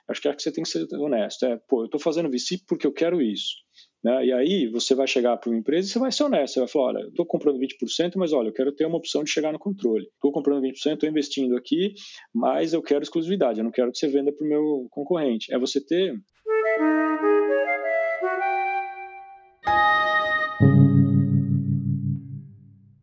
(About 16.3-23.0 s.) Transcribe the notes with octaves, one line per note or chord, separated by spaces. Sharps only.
A4
E5
D#4
G#4
C#5
F5
E5
F#4
G5
D#5 G#5 A#6
G#2 C#3 G3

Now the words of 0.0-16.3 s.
Acho que, acho que você tem que ser honesto. É, pô, eu estou fazendo VC porque eu quero isso. Né? E aí você vai chegar para uma empresa e você vai ser honesto, você vai falar, olha, estou comprando 20%, mas olha, eu quero ter uma opção de chegar no controle. Estou comprando 20%, estou investindo aqui, mas eu quero exclusividade, eu não quero que você venda para o meu concorrente. É você ter,